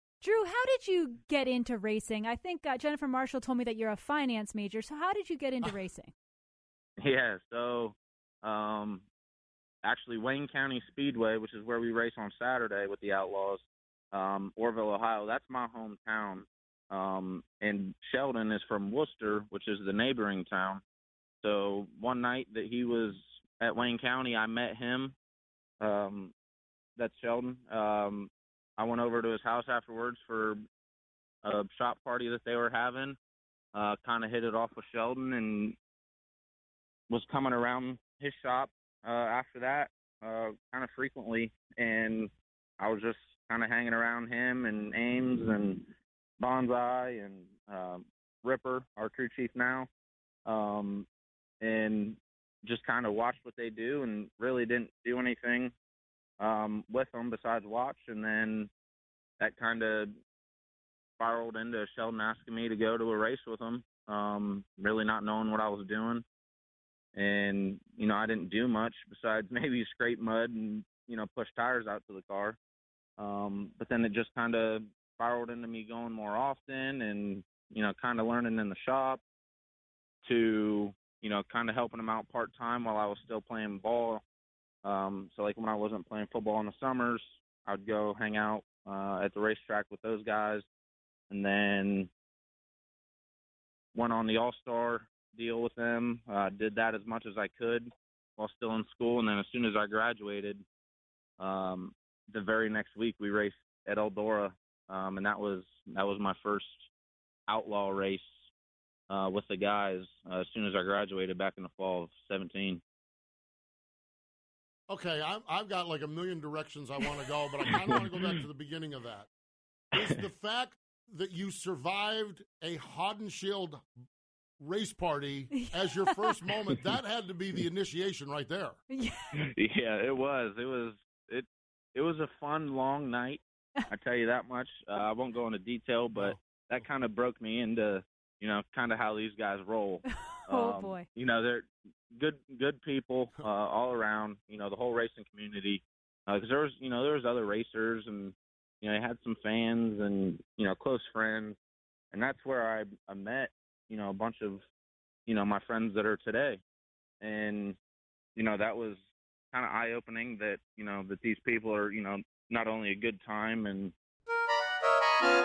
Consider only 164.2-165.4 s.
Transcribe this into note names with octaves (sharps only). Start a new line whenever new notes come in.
A#4
D5 A#5 B5
F#5
A#4 C#5 D#5 E5
D#5 G#5 A#5 B5 C#6
B3 C#4 F4 G#5 A5 F6